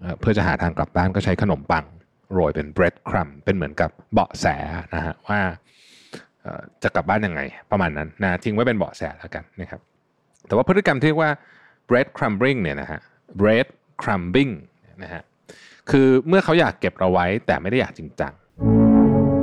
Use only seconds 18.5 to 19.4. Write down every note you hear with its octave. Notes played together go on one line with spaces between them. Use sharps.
A1 A2 A3 C#4
F#1 F#2 C#3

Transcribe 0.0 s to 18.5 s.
เพื่อจะหาทางกลับบ้านก็ใช้ขนมปัง โรยเป็น bread crumb เป็นเหมือนกับเบาะแส นะฮะว่าจะกลับบ้านยังไง ประมาณนั้นนะทิ้งไว้เป็นเบาะแสแล้วกันนะครับแต่ว่าพฤติกรรมที่เรียกว่า bread crumbing เนี่ยนะฮะ bread crumbing นะฮะคือเมื่อเขาอยากเก็บเราไว้แต่ไม่ได้อยากจริงจัง